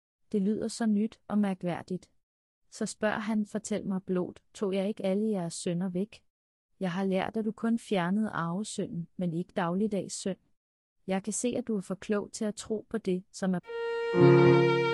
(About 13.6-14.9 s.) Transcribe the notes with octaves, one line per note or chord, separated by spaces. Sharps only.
A#4
C#3 F3